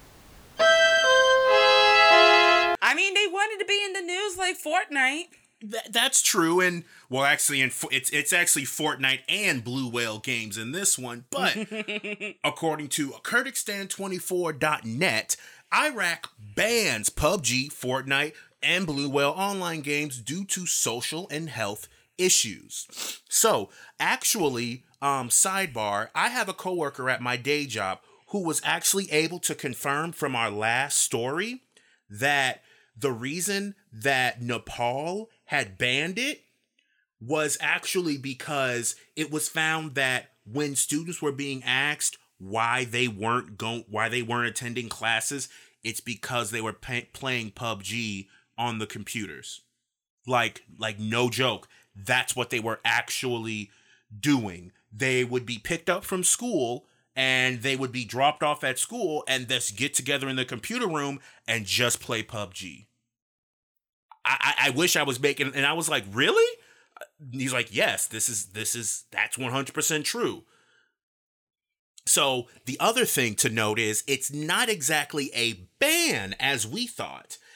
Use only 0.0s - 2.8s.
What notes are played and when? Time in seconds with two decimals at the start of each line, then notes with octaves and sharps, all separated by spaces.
0.60 E5 G6
1.06 C5
1.47 G#4 E5
2.11 F4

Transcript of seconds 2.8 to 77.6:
I mean, they wanted to be in the news like Fortnite. Th- that's true, and well, actually, in, it's it's actually Fortnite and Blue Whale games in this one. But according to Kurdistan24.net, Iraq bans PUBG, Fortnite, and Blue Whale online games due to social and health issues. So, actually, um, sidebar, I have a coworker at my day job who was actually able to confirm from our last story that the reason that Nepal had banned it was actually because it was found that when students were being asked why they weren't going why they weren't attending classes it's because they were pay- playing PUBG on the computers. Like like no joke. That's what they were actually doing. They would be picked up from school and they would be dropped off at school and just get together in the computer room and just play PUBG I, I wish I was making, and I was like, really? He's like, yes, this is this is that's one hundred percent true. So the other thing to note is it's not exactly a ban as we thought,